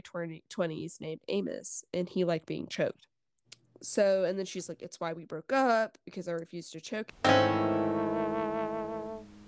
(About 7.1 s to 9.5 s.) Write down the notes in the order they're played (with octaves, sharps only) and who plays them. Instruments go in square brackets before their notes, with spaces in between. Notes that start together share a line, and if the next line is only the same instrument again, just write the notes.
[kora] G#2 [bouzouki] D#3 E3 E4 [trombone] A3 [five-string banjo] C4 C#4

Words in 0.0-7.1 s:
20, 20s named Amos, and he liked being choked. So, and then she's like, it's why we broke up because I refused to choke